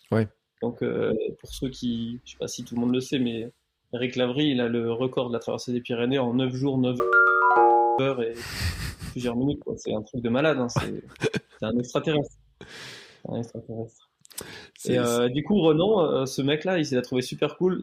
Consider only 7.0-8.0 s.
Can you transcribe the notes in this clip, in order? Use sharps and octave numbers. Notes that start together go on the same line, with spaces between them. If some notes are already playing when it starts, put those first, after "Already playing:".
Already playing: F#4 A#4 D5 D6
F6
D#6
B5
F#5
F4 A#4 D5 G#5
G#5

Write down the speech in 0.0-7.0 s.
Ouais. Donc, pour ceux qui, je sais pas si tout le monde le sait, mais Eric Lavry, il a le record de la traversée des Pyrénées en 9 jours, 9